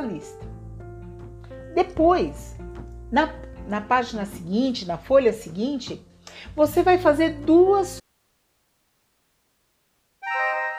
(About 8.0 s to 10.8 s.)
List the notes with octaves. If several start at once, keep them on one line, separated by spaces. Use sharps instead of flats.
C5 D#5 G5 A#5 E6